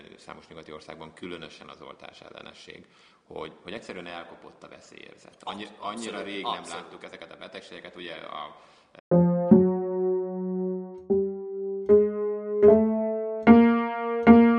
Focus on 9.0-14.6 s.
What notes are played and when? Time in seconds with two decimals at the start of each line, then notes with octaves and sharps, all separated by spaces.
9.11 F3
9.51 F#3
11.10 G3
11.89 G#3
12.63 G#3
12.68 A3
13.47 A#3
14.27 A#3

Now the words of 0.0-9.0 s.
számos nyugati országban különösen az oltás ellenesség, hogy, hogy egyszerűen elkopott a veszélyérzet. Annyi, annyira rég nem láttuk ezeket a betegségeket, ugye a